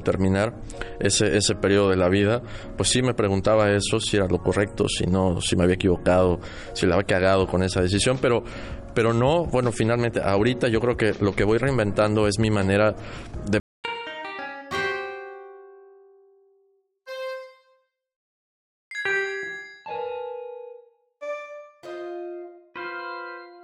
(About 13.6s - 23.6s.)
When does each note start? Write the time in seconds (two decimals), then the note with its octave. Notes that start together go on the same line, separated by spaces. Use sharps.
13.85 A#4
14.07 D#4
14.25 G4
14.39 C#4
14.71 F#4 G4 C5 G5
17.07 C5
18.91 G#6 C7
19.05 G4
19.86 A#4 B4 D5 G#5 A5
21.22 D5
21.83 F4 C5 D#5
22.76 F4 B4 C5 F5 F6